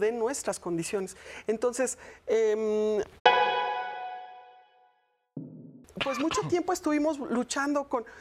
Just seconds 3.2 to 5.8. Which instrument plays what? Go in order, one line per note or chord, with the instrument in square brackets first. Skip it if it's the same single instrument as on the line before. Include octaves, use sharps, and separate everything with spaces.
[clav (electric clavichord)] B4 F#5 G#5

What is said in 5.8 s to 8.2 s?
pues mucho tiempo estuvimos luchando con